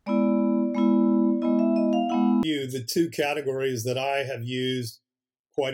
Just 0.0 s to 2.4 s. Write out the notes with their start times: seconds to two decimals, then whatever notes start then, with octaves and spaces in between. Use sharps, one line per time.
0.06 G#3 B3 E4 D5
0.74 G#3 B3 E4
1.42 G#3 B3 E4 D#5
1.59 E5
1.76 D#5
1.93 F5
2.09 G#3 B3 E4 F#5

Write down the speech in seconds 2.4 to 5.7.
you the two categories that i have used quite